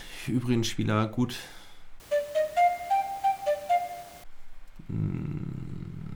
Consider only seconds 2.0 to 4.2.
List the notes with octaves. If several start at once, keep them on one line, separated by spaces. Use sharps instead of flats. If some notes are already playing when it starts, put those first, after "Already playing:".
D5
D#5
F5
G5
G5
D5
F5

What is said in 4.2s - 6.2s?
mm,